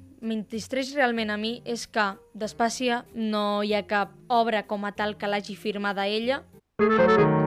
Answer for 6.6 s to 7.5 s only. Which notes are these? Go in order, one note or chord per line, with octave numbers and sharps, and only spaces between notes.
A3 G#4
A4
F#3 C5
A4
D#3 G#4